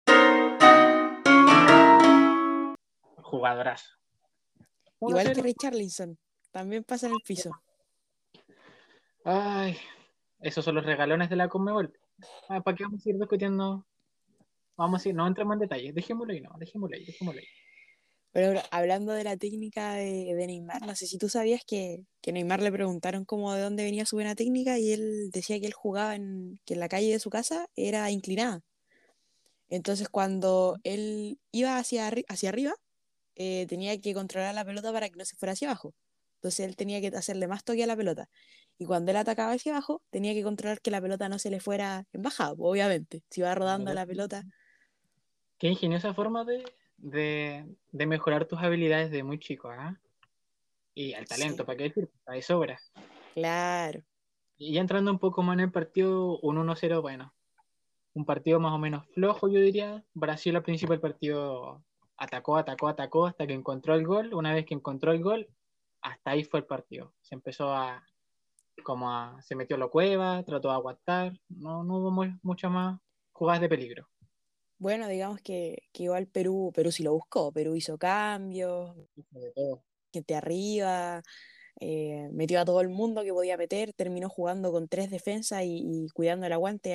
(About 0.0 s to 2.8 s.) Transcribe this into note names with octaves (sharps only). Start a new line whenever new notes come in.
B3 D#4 A#4 C5 C#5
B3 C4 D#4 F#4 D#5 F#5
C#4 F4 C#5
D3 E3 B3 D4
F#2 G#3 E4 A#4 E5 A#5
C#4 E4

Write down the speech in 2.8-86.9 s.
Jugadorazo. igual que 1-0. Richarlison, también pasa en el piso. Ay, esos son los regalones de la Conmebol. Ah, ¿para qué vamos a ir discutiendo? Vamos a ir, no entremos en detalles. Dejémoslo ahí, no, dejémoslo ahí, dejémoslo ahí. Pero hablando de la técnica de, de Neymar, no sé si tú sabías que, que Neymar le preguntaron como de dónde venía su buena técnica y él decía que él jugaba en, que en la calle de su casa era inclinada. Entonces cuando él iba hacia, arri- hacia arriba, eh, tenía que controlar la pelota para que no se fuera hacia abajo. Entonces él tenía que hacerle más toque a la pelota. Y cuando él atacaba hacia abajo, tenía que controlar que la pelota no se le fuera en bajada, obviamente. Si va rodando la pelota. qué ingeniosa forma de, de, de mejorar tus habilidades de muy chico, ¿ah? Y el talento, Sí, ¿para qué decir? Sobra. claro. Y ya entrando un poco más en el partido, un 1-0, bueno, un partido más o menos flojo, yo diría. Brasil al principio del partido atacó, atacó, atacó hasta que encontró el gol. Una vez que encontró el gol, hasta ahí fue el partido. Se empezó a, como a, se metió a la cueva, trató de aguantar, no, no hubo mu- muchas más jugadas de peligro. Bueno, digamos que, que igual Perú, Perú sí lo buscó. Perú hizo cambios, gente arriba, eh, metió a todo el mundo que podía meter, terminó jugando con tres defensas y, y cuidando el aguante.